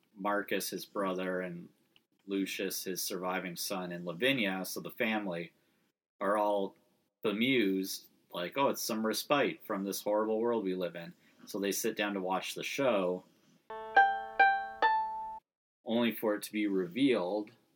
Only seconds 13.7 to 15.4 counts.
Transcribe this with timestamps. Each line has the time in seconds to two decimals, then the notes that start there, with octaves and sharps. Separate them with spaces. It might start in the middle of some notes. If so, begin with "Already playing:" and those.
Already playing: A3
13.96 G5
14.39 G5
14.82 A5